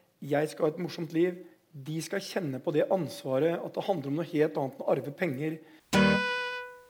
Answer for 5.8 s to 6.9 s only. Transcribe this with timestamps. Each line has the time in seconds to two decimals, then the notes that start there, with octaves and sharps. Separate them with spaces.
5.93 D#2 D#3 G3 B4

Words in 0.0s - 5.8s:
Jeg skal ha et morsomt liv de skal kjenne på det ansvaret at det handler om noe helt annet enn å arve penger.